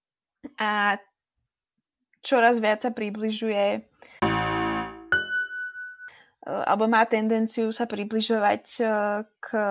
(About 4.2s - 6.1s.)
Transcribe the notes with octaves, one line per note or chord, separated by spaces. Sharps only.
A1
F#6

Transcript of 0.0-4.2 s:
a čoraz viac sa približuje